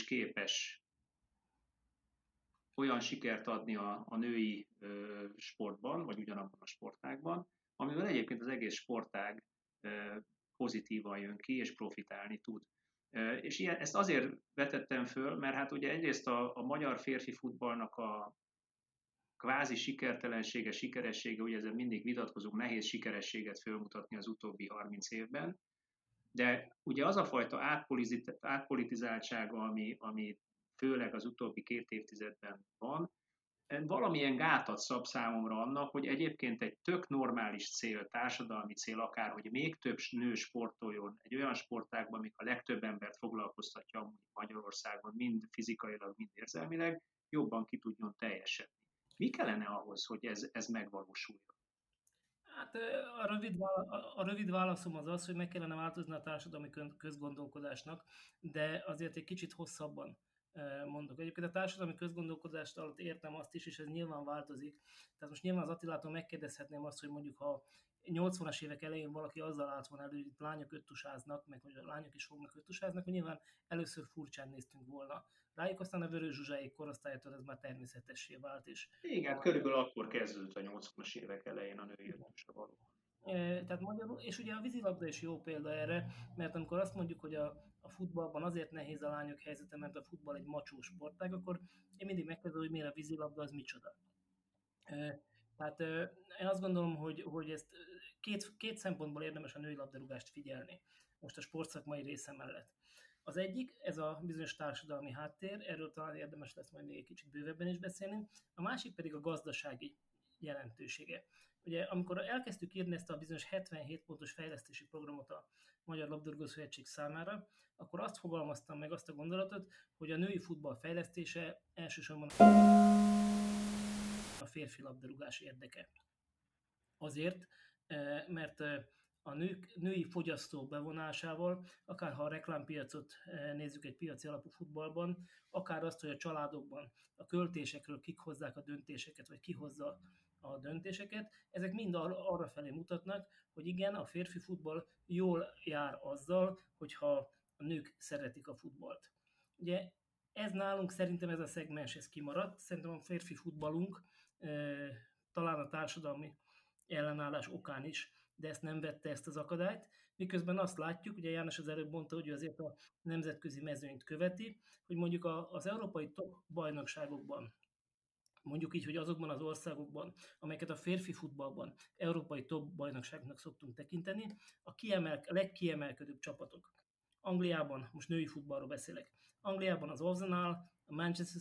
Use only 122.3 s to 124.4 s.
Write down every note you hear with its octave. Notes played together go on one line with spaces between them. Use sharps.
G#3 D#5 F5